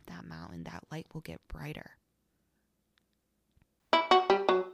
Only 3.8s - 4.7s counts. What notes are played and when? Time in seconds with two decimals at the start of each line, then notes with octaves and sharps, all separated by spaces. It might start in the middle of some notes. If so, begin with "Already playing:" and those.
3.93 E4
4.11 F#4
4.30 G3
4.49 F#3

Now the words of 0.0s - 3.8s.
that mountain, that light will get brighter.